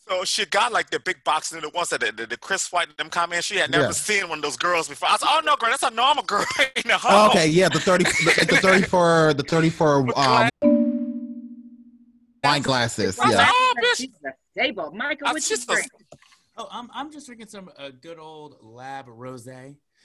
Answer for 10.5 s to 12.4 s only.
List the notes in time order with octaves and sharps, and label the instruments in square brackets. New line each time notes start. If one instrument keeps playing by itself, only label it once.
[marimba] A#3 B3 D4 D5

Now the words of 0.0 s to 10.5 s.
So she got like the big box and the ones that the, the, the Chris White and them comments. She had never Yeah. seen one of those girls before. I said, "Oh no, girl, that's a normal girl in the Oh, home." okay, yeah, the thirty, the, the thirty four, the thirty four With uh, glass?